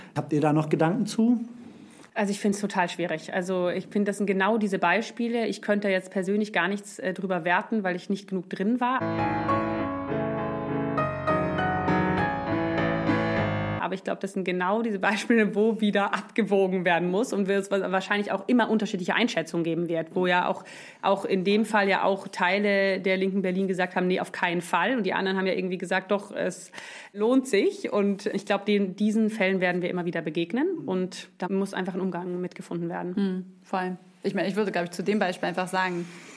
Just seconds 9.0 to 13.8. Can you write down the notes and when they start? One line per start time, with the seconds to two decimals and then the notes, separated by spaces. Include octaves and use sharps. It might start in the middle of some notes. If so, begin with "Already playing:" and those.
Already playing: A2 E3
9.18 B1 G#5
9.48 A2 E3 C#5 C#6
9.78 F#2
10.08 C#3 E3 A3
10.38 F#2
10.68 C#3 E3 A3
10.97 F#1 D#5 D#6
11.27 E2 D#3 F#3 D#5 D#6
11.58 F#1 F#5 F#6
11.88 E2 D#3 F#3
12.17 A1 G#5 G#6
12.47 A2
12.52 E3
12.78 A1
13.07 A2 E3
13.36 G#1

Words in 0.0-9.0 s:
Habt ihr da noch Gedanken zu? Also ich finde es total schwierig. Also ich finde, das sind genau diese Beispiele. Ich könnte jetzt persönlich gar nichts äh, drüber werten, weil ich nicht genug drin war.